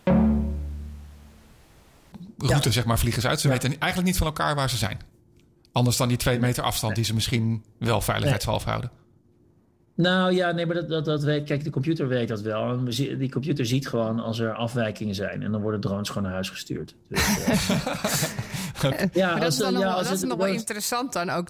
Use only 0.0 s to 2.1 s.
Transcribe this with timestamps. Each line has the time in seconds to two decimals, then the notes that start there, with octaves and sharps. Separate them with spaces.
0.07 D2 F#3